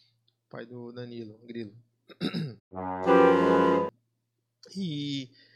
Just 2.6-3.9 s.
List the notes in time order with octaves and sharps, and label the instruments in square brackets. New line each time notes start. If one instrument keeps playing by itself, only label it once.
[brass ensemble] F#2
[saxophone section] F#2 F3 [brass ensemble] G4 B4
[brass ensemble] G#3 B4